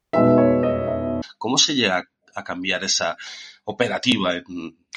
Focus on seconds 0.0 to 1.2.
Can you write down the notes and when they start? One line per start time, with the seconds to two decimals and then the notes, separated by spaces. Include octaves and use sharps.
0.13 B2 G#3 B3 D#4 E5
0.38 C#5
0.63 D#5
0.87 E5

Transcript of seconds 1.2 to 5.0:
¿Cómo se llega a cambiar esa operativa en